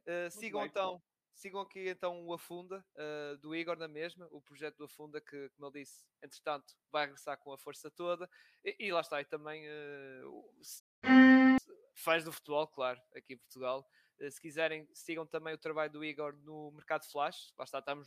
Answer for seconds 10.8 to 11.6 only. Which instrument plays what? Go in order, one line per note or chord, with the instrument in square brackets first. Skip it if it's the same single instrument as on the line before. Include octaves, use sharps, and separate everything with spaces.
[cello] C4